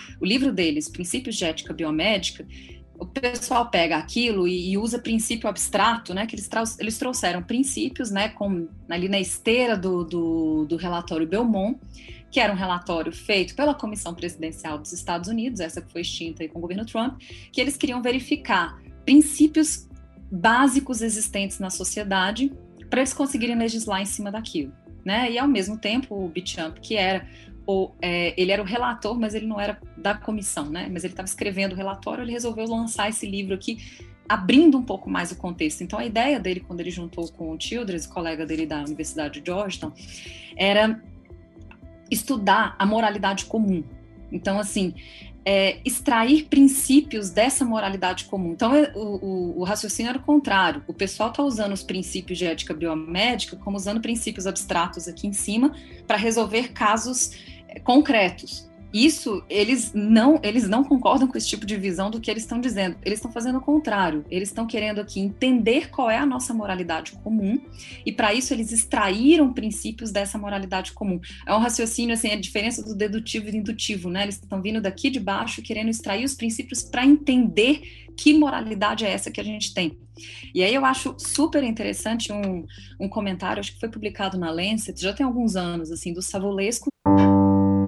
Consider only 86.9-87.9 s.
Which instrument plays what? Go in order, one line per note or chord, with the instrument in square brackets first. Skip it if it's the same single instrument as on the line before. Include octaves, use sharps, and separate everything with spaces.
[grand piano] G2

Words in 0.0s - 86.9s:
o livro deles, Princípios de Ética Biomédica, o pessoal pega aquilo e, e, usa princípio abstrato, né? Que eles, eles trouxeram princípios, né? Com, ali na esteira do, do, do, relatório Belmont, que era um relatório feito pela Comissão Presidencial dos Estados Unidos, essa que foi extinta com o governo Trump, que eles queriam verificar princípios básicos existentes na sociedade para eles conseguirem legislar em cima daquilo. Né? E ao mesmo tempo o Bichamp, que era o, é, ele era o relator, mas ele não era da comissão, né? Mas ele estava escrevendo o relatório, ele resolveu lançar esse livro aqui, abrindo um pouco mais o contexto. Então, a ideia dele, quando ele juntou com o Childress, colega dele da Universidade de Georgetown, era estudar a moralidade comum. Então, assim, é, extrair princípios dessa moralidade comum. Então, é, o, o, o raciocínio era o contrário. O pessoal está usando os princípios de ética biomédica como usando princípios abstratos aqui em cima para resolver casos concretos. Isso, eles não, eles não concordam com esse tipo de visão do que eles estão dizendo. Eles estão fazendo o contrário. Eles estão querendo aqui entender qual é a nossa moralidade comum e para isso eles extraíram princípios dessa moralidade comum. É um raciocínio assim, a diferença do dedutivo e do indutivo, né? Eles estão vindo daqui de baixo querendo extrair os princípios para entender que moralidade é essa que a gente tem. E aí eu acho super interessante um, um comentário, acho que foi publicado na Lancet, já tem alguns anos, assim, do Savulesco,